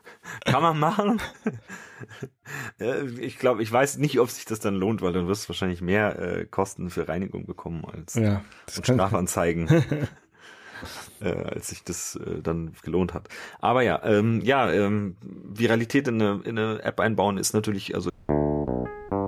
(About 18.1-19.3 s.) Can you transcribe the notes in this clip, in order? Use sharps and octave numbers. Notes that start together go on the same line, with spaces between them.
D2
B1
G#4
G2